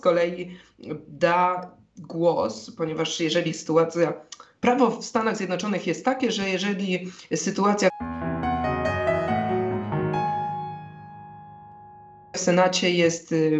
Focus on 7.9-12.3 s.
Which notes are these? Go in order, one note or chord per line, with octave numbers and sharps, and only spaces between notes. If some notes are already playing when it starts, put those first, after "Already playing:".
Already playing: G#5
E2
C3 E3
E2 F#5
C#3 F#3 D#5
F#2 D#5
E3 E5
A2 F#5
F#3
G#2
D#3 F#3
G#5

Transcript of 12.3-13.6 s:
w Senacie jest,